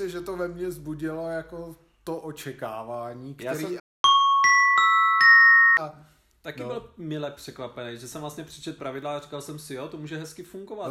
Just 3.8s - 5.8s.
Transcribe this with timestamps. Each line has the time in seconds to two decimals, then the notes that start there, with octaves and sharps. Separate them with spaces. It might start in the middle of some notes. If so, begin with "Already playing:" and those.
4.04 C#6
4.44 B6
4.78 E6
5.21 A#6